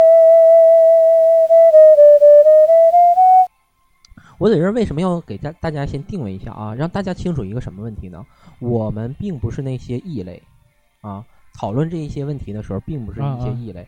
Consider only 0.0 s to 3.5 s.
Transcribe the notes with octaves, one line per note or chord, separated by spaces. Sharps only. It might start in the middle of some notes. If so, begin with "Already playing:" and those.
Already playing: E5
E5
D#5
D5
D5
D#5
E5
F5
F#5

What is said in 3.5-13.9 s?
我在这儿为什么要给大大家先定位一下啊，让大家清楚一个什么问题呢？我们并不是那些异类啊，讨论这一些问题的时候，并不是一些异类。